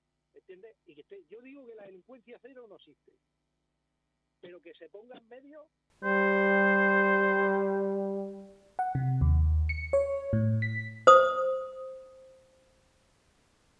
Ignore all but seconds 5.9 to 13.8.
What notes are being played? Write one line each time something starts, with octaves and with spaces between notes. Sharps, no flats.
G3 C5
F#5
C3
D#2
C#7
C#5
A2
B6
C5 D#6